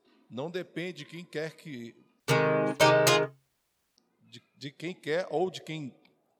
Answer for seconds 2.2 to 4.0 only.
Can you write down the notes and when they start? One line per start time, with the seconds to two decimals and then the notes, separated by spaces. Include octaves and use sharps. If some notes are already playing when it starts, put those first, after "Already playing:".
2.28 C3 D#3 G#3
2.80 C3 D#3 G#3 D#4 G4
3.07 F4 G#4